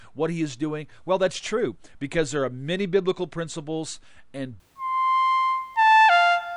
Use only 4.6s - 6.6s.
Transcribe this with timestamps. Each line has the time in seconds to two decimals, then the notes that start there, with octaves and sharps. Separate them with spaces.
4.78 C6
5.77 A5
6.09 F5